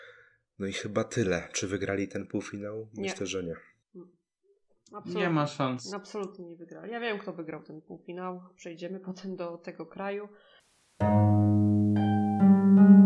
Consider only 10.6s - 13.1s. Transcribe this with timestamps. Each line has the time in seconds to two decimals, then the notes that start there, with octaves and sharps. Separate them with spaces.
11.00 G#2
11.96 G5
12.40 G3
12.77 G#3